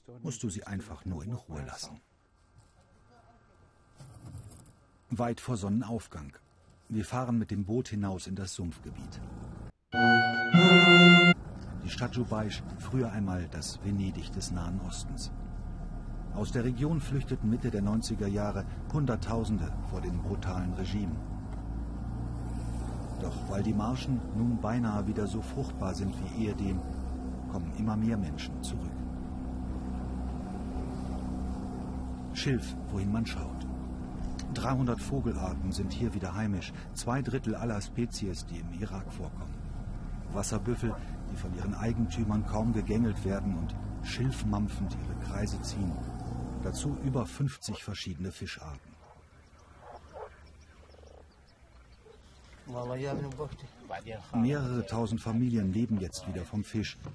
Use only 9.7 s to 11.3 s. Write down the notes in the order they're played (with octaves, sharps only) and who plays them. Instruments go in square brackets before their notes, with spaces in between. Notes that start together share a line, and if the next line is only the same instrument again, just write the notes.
[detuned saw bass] A#2 [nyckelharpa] F#5
[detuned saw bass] F3 [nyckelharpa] F5
[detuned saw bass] F#3
F3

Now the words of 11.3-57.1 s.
Die Stadt Jubaisch, früher einmal das Venedig des Nahen Ostens. Aus der Region flüchteten Mitte der 90er Jahre Hunderttausende vor dem brutalen Regime. Doch weil die Marschen nun beinahe wieder so fruchtbar sind wie ehedem, kommen immer mehr Menschen zurück. Schilf, wohin man schaut. 300 Vogelarten sind hier wieder heimisch, zwei Drittel aller Spezies, die im Irak vorkommen. Wasserbüffel, die von ihren Eigentümern kaum gegängelt werden und schilfmampfend ihre Kreise ziehen. Dazu über 50 verschiedene Fischarten. Mehrere tausend Familien leben jetzt wieder vom Fisch,